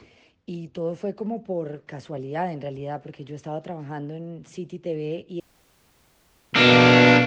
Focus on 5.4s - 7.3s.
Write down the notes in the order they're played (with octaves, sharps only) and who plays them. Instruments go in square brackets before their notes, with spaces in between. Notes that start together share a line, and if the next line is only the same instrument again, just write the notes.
[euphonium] B2 [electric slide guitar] A#3 D4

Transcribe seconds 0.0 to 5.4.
Y todo fue como por casualidad en realidad, porque yo estaba trabajando en City TV y